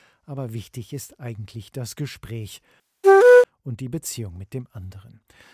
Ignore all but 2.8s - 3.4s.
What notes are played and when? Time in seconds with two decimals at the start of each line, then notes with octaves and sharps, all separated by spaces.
3.05 G4
3.21 B4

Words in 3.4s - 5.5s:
und die Beziehung mit dem anderen.